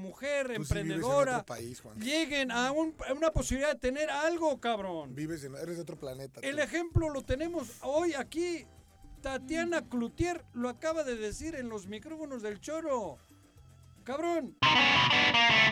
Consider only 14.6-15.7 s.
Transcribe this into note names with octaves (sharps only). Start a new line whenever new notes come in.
C3 D#4
B3 C#4
D2 B2
B3 D4
A#3
C#2 A3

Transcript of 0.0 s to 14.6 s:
mujer Tú emprendedora, país, lleguen a, un- a una posibilidad de tener algo, cabrón. Vives en, eres de otro planeta. El ejemplo lo tenemos hoy aquí. Tatiana Cloutier lo acaba de decir en los micrófonos del choro. Cabrón,